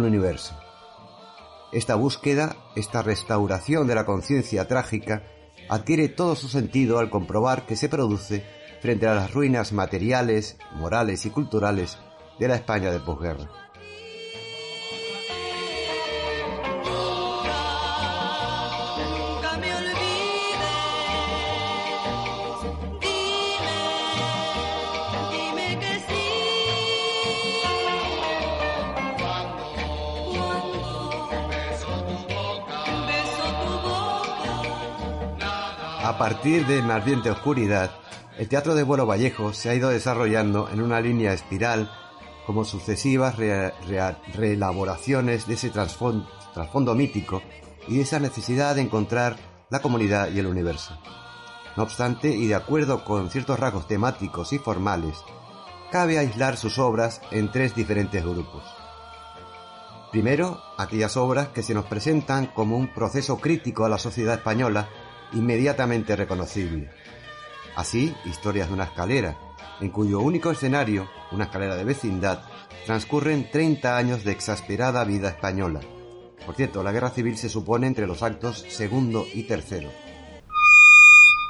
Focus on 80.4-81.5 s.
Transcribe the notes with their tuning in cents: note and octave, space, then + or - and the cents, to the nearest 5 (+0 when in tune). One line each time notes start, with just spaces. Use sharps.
D#6 -40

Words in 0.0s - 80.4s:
universo. Esta búsqueda, esta restauración de la conciencia trágica, adquiere todo su sentido al comprobar que se produce frente a las ruinas materiales, morales y culturales de la España de posguerra. A partir de En ardiente oscuridad, el teatro de Buero Vallejo se ha ido desarrollando en una línea espiral como sucesivas reelaboraciones de ese trasfondo mítico y de esa necesidad de encontrar la comunidad y el universo. No obstante, y de acuerdo con ciertos rasgos temáticos y formales, cabe aislar sus obras en tres diferentes grupos. Primero, aquellas obras que se nos presentan como un proceso crítico a la sociedad española inmediatamente reconocible. Así, Historias de una escalera, en cuyo único escenario, una escalera de vecindad, transcurren 30 años de exasperada vida española. Por cierto, la guerra civil se supone entre los actos segundo y tercero.